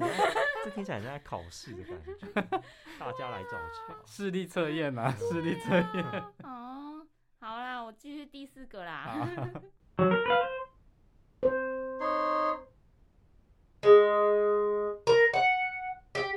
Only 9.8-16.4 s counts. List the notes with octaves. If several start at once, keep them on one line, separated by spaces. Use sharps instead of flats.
F#3
A#4
B4 F5
C5
C5
D#4 C#5 C6
G#3
A#4
F#5
G4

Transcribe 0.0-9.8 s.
这听起来像在考试的感觉，大家来找茬， 视力测验啊，视力测验。哦，好啦，我继续第四个啦。